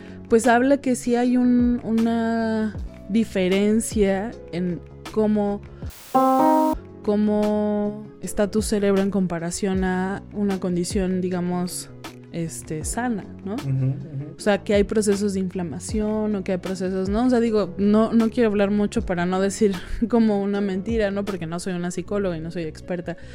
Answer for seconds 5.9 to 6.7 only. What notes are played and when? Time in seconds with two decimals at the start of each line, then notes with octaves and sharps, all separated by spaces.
6.14 C4
6.39 D#4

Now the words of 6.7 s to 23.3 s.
cómo está tu cerebro en comparación a una condición, digamos, este, sana, ¿no? O sea, que hay procesos de inflamación o que hay procesos, ¿no? O sea, digo, no, no quiero hablar mucho para no decir como una mentira, ¿no? Porque no soy una psicóloga y no soy experta